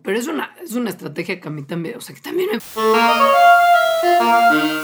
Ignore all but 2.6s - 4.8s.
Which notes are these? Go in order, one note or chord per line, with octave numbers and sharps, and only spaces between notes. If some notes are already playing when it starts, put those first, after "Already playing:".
A3
A#3
D#5
C#5
F5
F5
E5
F4
A#3
F5
D#3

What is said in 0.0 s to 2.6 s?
Pero es una, es una estrategia que a mí también, o sea, que también me